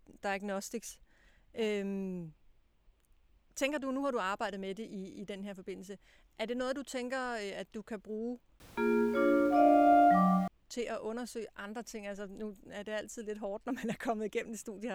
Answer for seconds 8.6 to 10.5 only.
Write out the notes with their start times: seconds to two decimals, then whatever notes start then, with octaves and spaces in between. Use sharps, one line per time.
8.77 A#3 F4 G#4
9.14 D4 F4 C#5
9.52 D4 D5 D#5 F5
10.11 F#3 G5 D6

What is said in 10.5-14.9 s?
til at undersøge andre ting? Altså, nu er det altid lidt hårdt, når man er kommet igennem et studie og